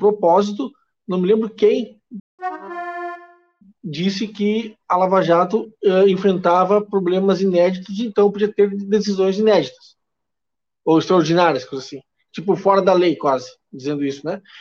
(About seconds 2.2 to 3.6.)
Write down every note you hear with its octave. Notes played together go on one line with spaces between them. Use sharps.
F#4
D#4
G3
F4